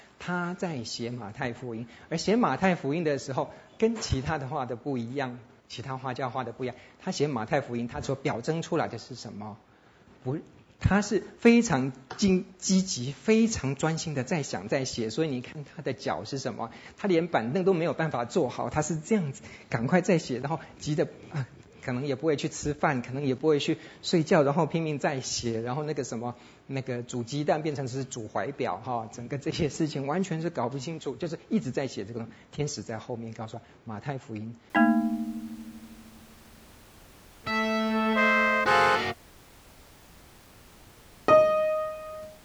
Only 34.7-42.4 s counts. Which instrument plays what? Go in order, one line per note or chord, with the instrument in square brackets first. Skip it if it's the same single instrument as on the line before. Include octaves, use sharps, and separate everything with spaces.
[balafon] A3 A#3 D#4
[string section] A3 [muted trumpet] A4 [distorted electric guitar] E5
[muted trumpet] C5 [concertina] D#5
[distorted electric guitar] A#3 F#4 [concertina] G#4 C5 F#6 [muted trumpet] A4 [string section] F5
[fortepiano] D#5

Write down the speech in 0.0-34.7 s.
他在写马太福音，而写马太福音的时候，跟其他的画的不一样，其他画家画的不一样。他写马太福音，他所表征出来的是什么？不，他是非常积积极、非常专心的在想、在写。所以你看他的脚是什么？他连板凳都没有办法坐好，他是这样子，赶快在写，然后急的啊。可能也不会去吃饭，可能也不会去睡觉，然后拼命在写，然后那个什么那个煮鸡蛋变成是煮怀表哈，整个这些事情完全是搞不清楚，就是一直在写这个。天使在后面告诉他，马太福音